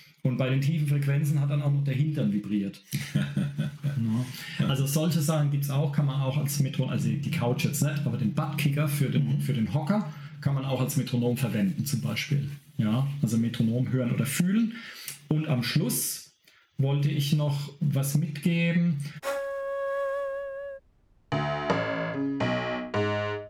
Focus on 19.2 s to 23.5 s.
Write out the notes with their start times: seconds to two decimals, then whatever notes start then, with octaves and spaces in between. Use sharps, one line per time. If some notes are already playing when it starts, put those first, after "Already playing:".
19.24 C#5
21.32 D2
21.70 A1
22.13 C#3
22.40 B1
22.94 G#2